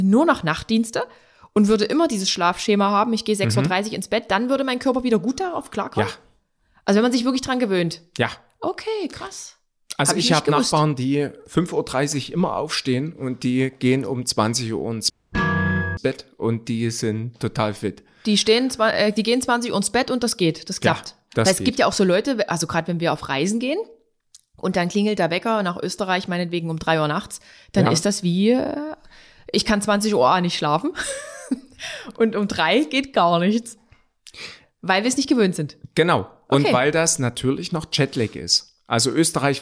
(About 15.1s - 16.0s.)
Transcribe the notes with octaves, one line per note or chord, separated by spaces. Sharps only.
F#2 D#3 E3 F#3 A#3 G#6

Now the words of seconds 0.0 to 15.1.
nur noch Nachtdienste und würde immer dieses Schlafschema haben. Ich gehe 6.30 Uhr ins Bett, dann würde mein Körper wieder gut darauf klarkommen. Mhm. Ja, Also wenn man sich wirklich dran gewöhnt. ja. Okay, krass. Also Hab ich ich, habe. Nachbarn, die 5.30 Uhr immer aufstehen und die gehen um 20 Uhr ins